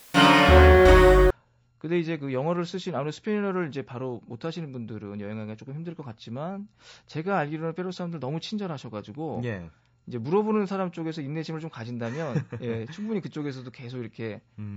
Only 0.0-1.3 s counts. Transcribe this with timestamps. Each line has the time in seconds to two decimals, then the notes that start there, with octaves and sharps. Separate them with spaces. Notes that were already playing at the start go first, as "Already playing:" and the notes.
0.14 F#2 D3 F3
0.48 D#2 F#3
0.85 G1 D#4 F#4